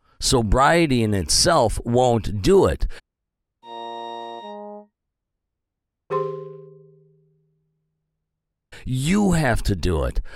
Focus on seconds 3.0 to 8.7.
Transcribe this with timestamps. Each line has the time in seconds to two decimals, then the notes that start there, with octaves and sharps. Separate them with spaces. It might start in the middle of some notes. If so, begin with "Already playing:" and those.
3.65 A#2 A#5
4.42 G#3
6.10 D#3 G4 G#4 C5 C6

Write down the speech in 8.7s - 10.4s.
You have to do it.